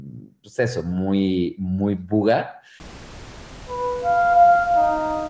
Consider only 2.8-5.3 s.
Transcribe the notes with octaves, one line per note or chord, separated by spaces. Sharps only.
B4
F5
F5
D#4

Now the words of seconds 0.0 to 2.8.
pues eso, muy, muy buga.